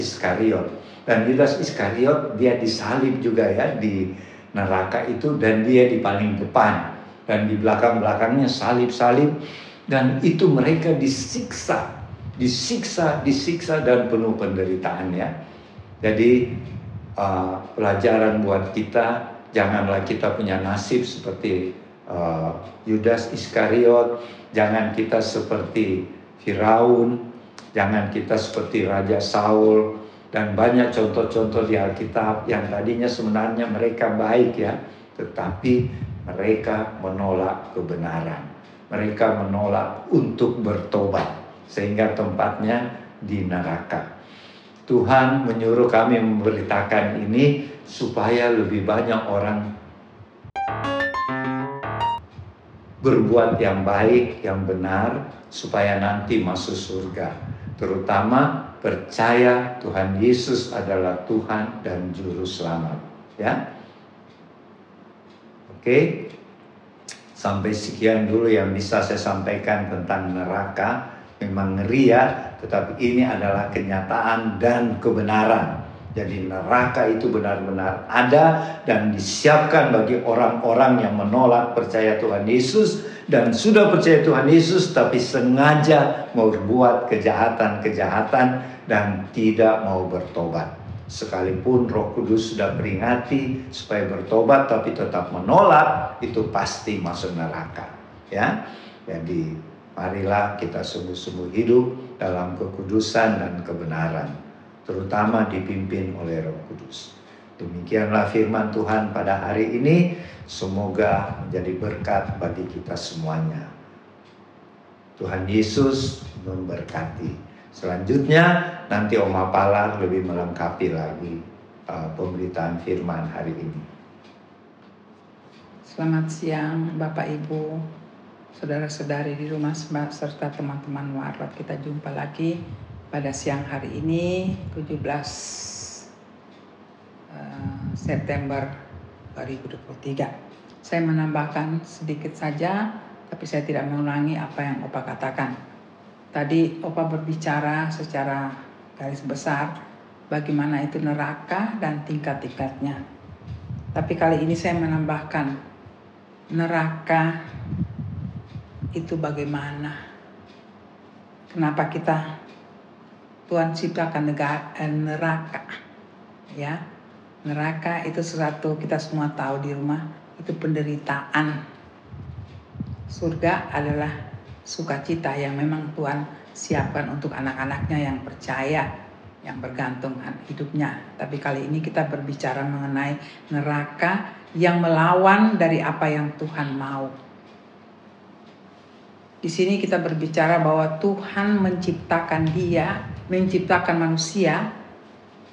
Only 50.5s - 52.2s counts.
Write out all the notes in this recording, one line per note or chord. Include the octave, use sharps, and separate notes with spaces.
G5
D1
C#4
A6
C6
C3
C3
C#3
D1
A#5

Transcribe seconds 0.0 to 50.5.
Iskariot. Dan Yudas Iskariot dia disalib juga ya di neraka itu dan dia di paling depan. Dan di belakang-belakangnya salib-salib. Dan itu mereka disiksa, disiksa, disiksa dan penuh penderitaan ya. Jadi uh, pelajaran buat kita janganlah kita punya nasib seperti uh, Yudas Iskariot, jangan kita seperti Firaun, jangan kita seperti Raja Saul, dan banyak contoh-contoh di Alkitab yang tadinya sebenarnya mereka baik ya, tetapi mereka menolak kebenaran. Mereka menolak untuk bertobat sehingga tempatnya di neraka. Tuhan menyuruh kami memberitakan ini supaya lebih banyak orang